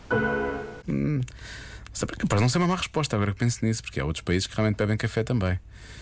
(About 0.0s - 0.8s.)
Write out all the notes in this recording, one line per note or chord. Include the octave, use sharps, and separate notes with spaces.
C#2 C#3 A3 B4 F#6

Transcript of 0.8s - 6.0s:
Hum, não sei, capaz de não ser uma má resposta agora que penso nisso, porque há outros países que realmente bebem café também.